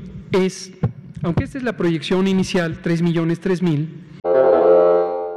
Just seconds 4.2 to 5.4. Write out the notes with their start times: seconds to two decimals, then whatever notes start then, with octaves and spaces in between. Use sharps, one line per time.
4.24 F2
4.33 C3
4.42 F2
4.52 E2
4.61 F2